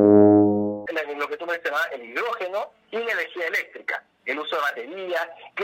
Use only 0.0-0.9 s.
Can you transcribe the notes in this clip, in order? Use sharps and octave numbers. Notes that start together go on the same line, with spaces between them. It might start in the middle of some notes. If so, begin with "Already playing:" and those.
Already playing: G#2